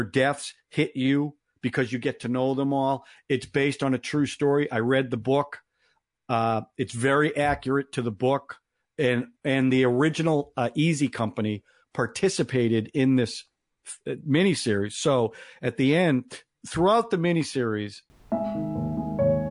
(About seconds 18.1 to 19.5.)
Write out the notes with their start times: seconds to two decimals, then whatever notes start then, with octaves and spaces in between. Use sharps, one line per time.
18.32 G#3 E5
18.55 D#3
18.75 D#2
18.97 G#3
19.19 D#2 C#5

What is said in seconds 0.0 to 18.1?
deaths hit you because you get to know them all. It's based on a true story. I read the book. Uh, it's very accurate to the book, and and the original uh, Easy Company participated in this uh, miniseries. So at the end, throughout the miniseries,